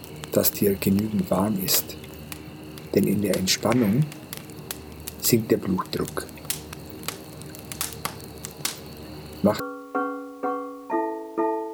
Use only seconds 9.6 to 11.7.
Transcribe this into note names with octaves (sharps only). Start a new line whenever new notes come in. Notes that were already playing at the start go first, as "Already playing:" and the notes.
Already playing: C#4 G#4 B4 C#6
C#4 G#4 B4 F#5 C#6
C#4 G#4 B4 F#5 C#6
E4 A4 E5 A5
E4 A4 E5 A5